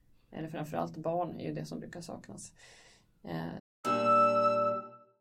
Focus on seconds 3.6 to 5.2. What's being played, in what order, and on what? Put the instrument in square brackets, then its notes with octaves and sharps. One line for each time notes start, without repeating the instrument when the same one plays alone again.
[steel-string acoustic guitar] A#2 G3 D4 [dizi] E6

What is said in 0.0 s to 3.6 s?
Eller framförallt barn är ju det som brukar saknas. Eh,